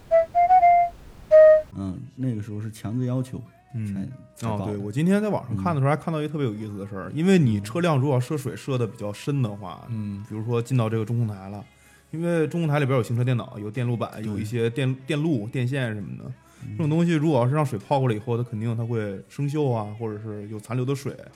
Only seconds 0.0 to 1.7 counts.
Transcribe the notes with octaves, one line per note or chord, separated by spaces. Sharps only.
E5
F5
F#5
F5
D#5